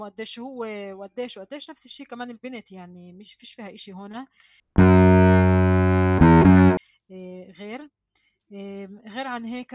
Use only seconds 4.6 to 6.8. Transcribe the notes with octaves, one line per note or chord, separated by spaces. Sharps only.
F#2
E2
F#2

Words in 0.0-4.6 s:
وقديش هو وقديش وقديش نفس الشيء كمان البنت يعني مش فيش فيها إشي هنا